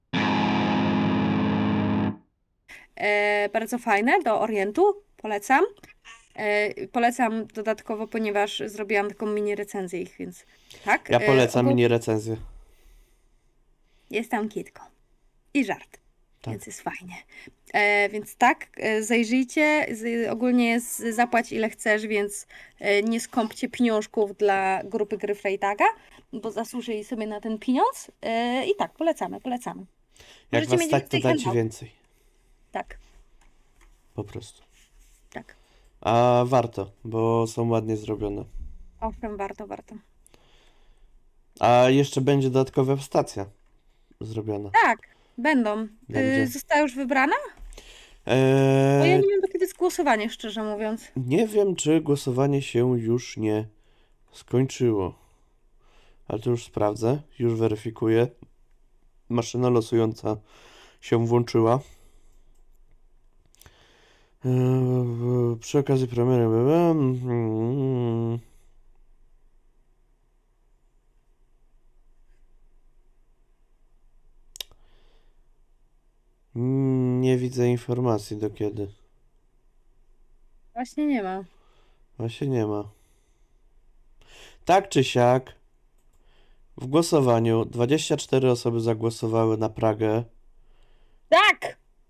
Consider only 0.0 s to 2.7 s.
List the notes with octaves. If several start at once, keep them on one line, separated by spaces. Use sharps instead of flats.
F2 G#2